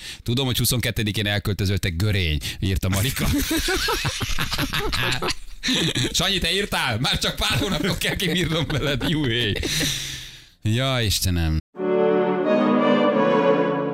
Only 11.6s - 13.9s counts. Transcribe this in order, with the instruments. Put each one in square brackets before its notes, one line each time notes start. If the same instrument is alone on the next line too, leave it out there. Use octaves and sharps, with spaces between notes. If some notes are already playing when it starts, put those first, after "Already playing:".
[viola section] D3 F#3 A3 D4
D#3 G#3 B3 D4 C#5 D#5
C5 D5
D3 F3 A3 C#4 B4 C#5